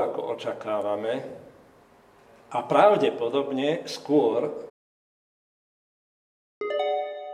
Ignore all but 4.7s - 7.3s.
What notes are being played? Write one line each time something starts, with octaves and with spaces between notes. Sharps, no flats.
G#4
D5
F#5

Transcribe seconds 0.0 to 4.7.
ako očakávame, a pravdepodobne skôr,